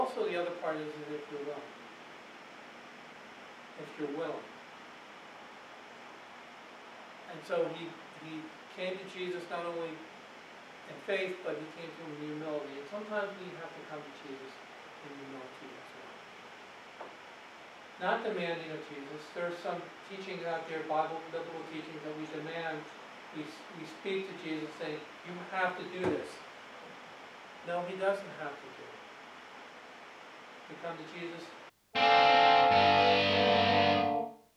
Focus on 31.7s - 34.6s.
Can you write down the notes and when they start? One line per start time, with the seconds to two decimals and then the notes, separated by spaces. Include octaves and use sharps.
31.96 C4 D4 A4 F5 G#5
32.71 G2 B3
33.27 D3 A3 A#3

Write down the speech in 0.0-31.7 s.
also, the other part is that if you're willing. If you're willing. And so he, he came to Jesus not only in faith, but he came to him in humility. And sometimes we have to come to Jesus in humility as well. Not demanding of Jesus. There are some teachings out there, Bible, biblical teachings, that we demand. We, we speak to Jesus saying, you have to do this. No, he doesn't have to do it. We come to Jesus